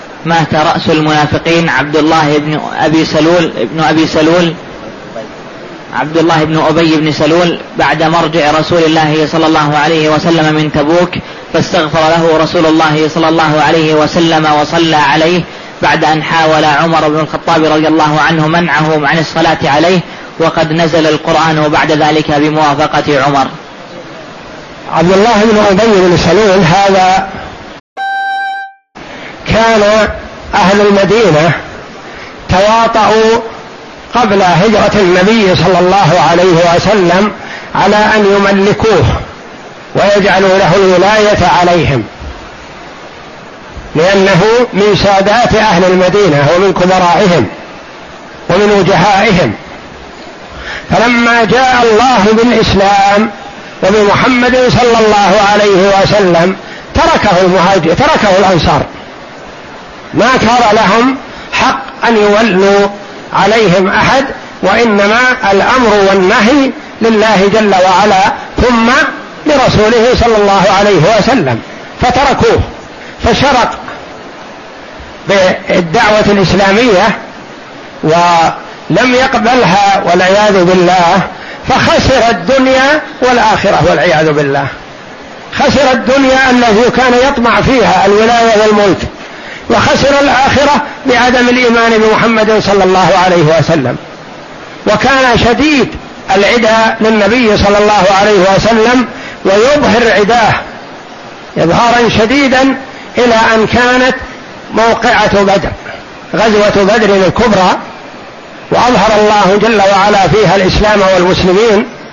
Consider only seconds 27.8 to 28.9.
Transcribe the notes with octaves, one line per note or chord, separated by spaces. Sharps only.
G5